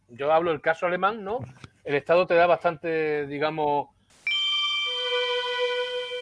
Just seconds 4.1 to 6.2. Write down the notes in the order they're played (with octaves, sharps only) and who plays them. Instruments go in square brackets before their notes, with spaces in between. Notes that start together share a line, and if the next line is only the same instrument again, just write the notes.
[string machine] D6 [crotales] D7 G7
[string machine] B4